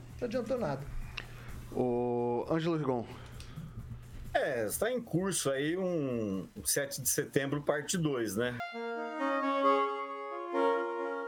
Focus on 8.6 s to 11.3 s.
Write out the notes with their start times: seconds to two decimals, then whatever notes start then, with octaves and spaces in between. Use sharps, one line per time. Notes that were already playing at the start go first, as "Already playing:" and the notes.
Already playing: F5
8.74 A#3
8.96 D#4
9.19 C#4 D#5
9.42 C#4 C#5
9.64 G#4 C#5
9.86 G#4
10.08 G#4
10.31 F4
10.53 C#4 A#4
10.76 F4
10.98 C#4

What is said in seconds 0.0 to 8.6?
não adiantou nada. O Ângelo Rigon. É, está em curso aí um 7 de setembro, parte 2, né?